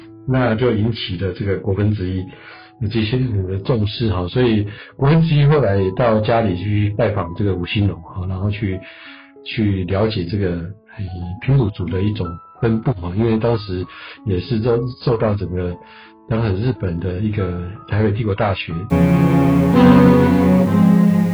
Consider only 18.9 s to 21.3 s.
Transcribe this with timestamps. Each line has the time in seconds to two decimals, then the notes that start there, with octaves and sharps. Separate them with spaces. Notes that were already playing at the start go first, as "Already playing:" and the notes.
Already playing: E2 C#3 F3
19.73 F2 C#3 F#3 B3 C4
20.20 B3
20.67 G#2 F3 G#3 C4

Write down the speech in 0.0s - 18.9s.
那就引起了这个国分之一这些人的重视哈。所以国分之一后来也到家里去拜访这个吴兴隆哈，然后去去了解这个平埔族的一种分布哈，因为当时也是受受到整个当时日本的一个台北帝国大学